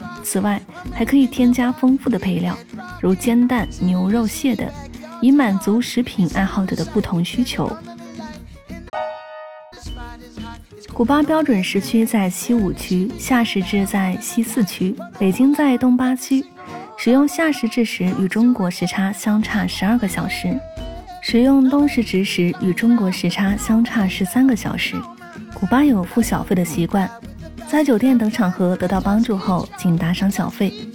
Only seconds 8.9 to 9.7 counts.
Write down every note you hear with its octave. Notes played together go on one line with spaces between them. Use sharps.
D#5 F#5 A5 A#5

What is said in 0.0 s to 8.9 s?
此外，还可以添加丰富的配料，如煎蛋、牛肉、蟹等，以满足食品爱好者的不同需求。